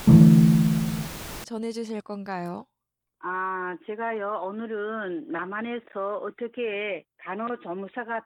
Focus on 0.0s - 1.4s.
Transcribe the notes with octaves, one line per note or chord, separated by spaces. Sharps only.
D3 E3 A3